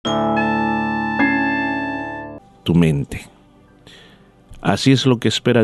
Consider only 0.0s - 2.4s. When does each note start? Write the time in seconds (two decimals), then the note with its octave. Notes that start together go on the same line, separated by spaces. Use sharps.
0.05 D2 A2 E4 G#5
0.38 A5
1.19 C#4 G#6 C7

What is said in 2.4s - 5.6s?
tu mente. Así es lo que espera